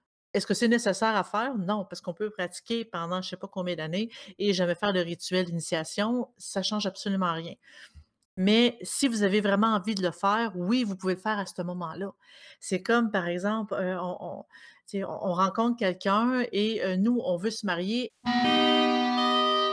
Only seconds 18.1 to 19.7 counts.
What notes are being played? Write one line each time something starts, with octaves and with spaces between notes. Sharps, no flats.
A#3 B3 G#5
D#4 G4
D#5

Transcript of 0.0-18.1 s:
Est-ce que c'est nécessaire à faire? Non, parce qu'on peut pratiquer pendant je sais pas combien d'années et jamais faire de rituel d'initiation, ça change absolument rien. Mais si vous avez vraiment envie de le faire, oui, vous pouvez le faire à ce moment-là. C'est comme, par exemple, euh, on, on, rencontre quelqu'un et euh, nous, on veut se marier.